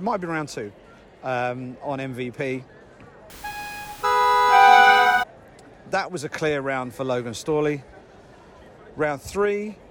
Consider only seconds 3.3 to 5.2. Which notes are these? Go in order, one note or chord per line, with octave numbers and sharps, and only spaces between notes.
G#5
G#4 B4 E6
F#5 G5